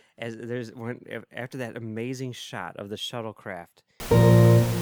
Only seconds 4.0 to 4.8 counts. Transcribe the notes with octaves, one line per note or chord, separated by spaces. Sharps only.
A#2 F3 A#4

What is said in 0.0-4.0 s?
As there's one after that amazing shot of the shuttlecraft,